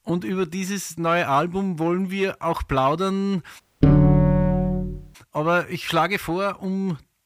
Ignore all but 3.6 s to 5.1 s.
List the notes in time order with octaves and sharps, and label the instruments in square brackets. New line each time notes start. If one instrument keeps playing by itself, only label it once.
[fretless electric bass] F1 D3 C#4 [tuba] F#3